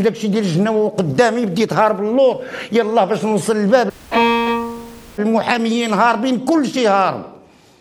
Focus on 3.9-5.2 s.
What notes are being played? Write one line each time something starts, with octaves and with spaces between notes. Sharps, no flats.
A#3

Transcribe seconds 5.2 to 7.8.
المحاميين هاربين كلشي هارب.